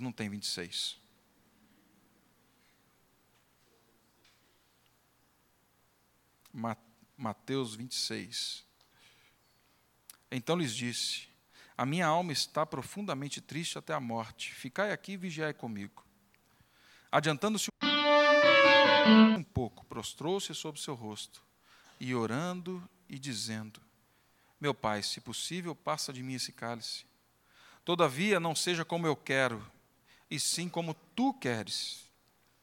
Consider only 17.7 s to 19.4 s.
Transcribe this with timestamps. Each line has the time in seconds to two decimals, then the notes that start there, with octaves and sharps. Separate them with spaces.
17.83 D4
18.03 D5
18.44 E4 C#5
18.65 D4
18.85 D4 B4
19.05 A3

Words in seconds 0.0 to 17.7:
não tem 26. Mateus 26. Então lhes disse: A minha alma está profundamente triste até a morte. Ficai aqui e vigiai comigo. Adiantando-se